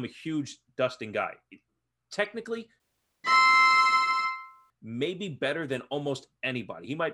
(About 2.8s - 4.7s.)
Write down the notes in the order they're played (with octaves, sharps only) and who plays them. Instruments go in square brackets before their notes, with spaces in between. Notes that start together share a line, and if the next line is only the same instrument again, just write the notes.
[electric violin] C6 E6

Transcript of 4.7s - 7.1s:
maybe better than almost anybody. He might